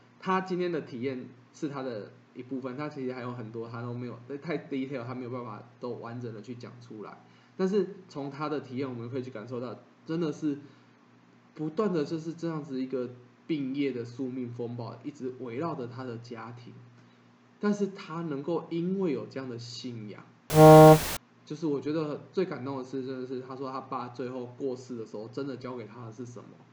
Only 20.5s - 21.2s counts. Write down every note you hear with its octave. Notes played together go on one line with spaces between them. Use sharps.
D#3